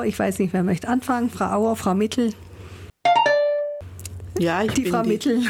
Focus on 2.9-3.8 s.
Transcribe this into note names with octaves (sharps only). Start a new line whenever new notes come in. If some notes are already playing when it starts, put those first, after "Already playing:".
F5
A#5
D5